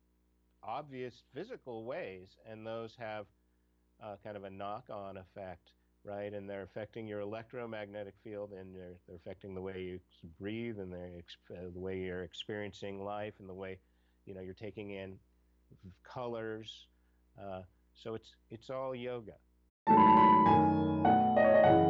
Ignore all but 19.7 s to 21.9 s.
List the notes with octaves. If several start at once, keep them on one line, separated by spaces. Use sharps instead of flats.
G#2 D#3 F#3 A3 A5
B5
A5
B5
F#2 D#3 A3 G#5
B2 A3 F#5
D#5
C#5
D#5
F#2 C#3 E3 F#5